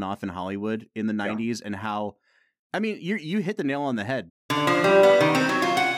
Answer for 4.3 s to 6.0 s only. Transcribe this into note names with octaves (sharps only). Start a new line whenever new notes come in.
D3
F3
G3
B3
D#3
C4
F#3
F4
F#5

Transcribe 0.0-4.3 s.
off in Hollywood in the 90s and how I mean, you you hit the nail on the head.